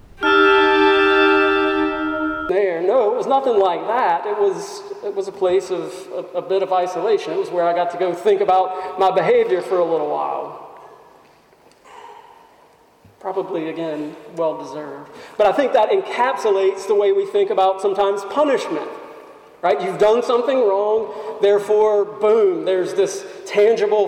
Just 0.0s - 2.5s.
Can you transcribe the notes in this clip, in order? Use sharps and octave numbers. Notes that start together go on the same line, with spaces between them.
D#4 G4 A5 E6 F6